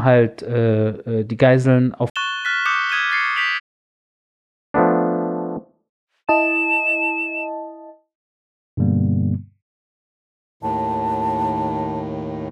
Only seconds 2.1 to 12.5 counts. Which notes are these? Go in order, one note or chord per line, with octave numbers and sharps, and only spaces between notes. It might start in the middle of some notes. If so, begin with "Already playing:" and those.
C#6 F#6 A6 E7 G7
F6 F#6 A6 B6
D6 D#6 F#6 G6 C#7 E7
D#6 G#6 D#7 E7 G7
G#6 A6 C7 C#7
G6 B6 D7 F7 F#7
F3 A3 B3 D4
E4 D#5 A5 E7
G2 B2 D3 G3 A#3 B3
D#2 A2 D#3 A5